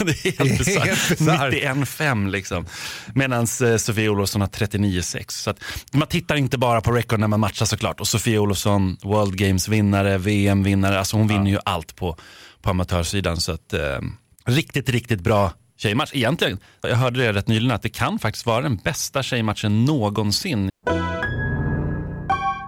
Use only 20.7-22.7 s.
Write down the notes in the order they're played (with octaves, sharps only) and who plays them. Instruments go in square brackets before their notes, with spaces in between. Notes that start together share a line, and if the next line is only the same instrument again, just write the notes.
[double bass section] F2 [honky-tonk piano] E4 B4
[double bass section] F1 A#1 D3 [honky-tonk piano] G#6
[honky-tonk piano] G5 C#6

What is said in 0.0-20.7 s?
det är helt bisarrt. bisarrt. 91-5 liksom. Medan eh, Sofia Olofsson har 39-6. Så att man tittar inte bara på rekord när man matchar såklart. Och Sofia Olofsson, World Games vinnare, VM-vinnare, alltså hon vinner ju allt på, på amatörsidan. Så att, eh, riktigt, riktigt bra tjejmatch. Egentligen, jag hörde det rätt nyligen att det kan faktiskt vara den bästa tjejmatchen någonsin